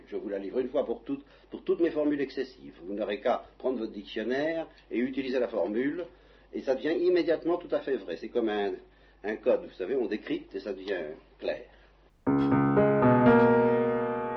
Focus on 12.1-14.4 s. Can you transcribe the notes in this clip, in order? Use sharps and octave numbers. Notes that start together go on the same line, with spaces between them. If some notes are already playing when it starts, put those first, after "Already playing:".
C#2
C#2
G#3
B2
A#3